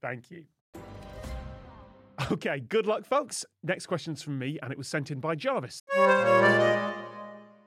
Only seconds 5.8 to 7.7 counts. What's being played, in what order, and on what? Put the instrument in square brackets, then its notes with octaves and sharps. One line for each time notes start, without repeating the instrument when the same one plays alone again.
[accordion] C#5
G3
C5
A#2
C#5
G#3 D5
D#5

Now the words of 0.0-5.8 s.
Thank you. Okay, good luck, folks. Next question's from me, and it was sent in by Jarvis.